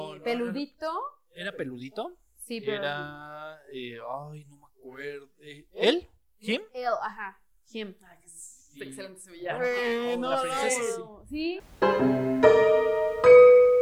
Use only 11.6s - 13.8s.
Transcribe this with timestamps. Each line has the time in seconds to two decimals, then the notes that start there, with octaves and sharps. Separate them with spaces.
11.82 G3 G#4 C5
11.99 C3
12.43 A4 A#4 D#5 D6
13.24 B4 D#6 C#7